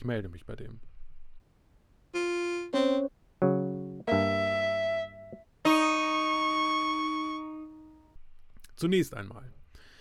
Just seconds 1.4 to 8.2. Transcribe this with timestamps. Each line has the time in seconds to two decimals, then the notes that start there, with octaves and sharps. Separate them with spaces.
2.15 F4
2.74 C4 C#4 C5 C#5
3.42 C#3 F#3
4.08 G2 A#3 E5
5.65 D#4 C#6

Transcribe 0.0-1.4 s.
melde mich bei dem.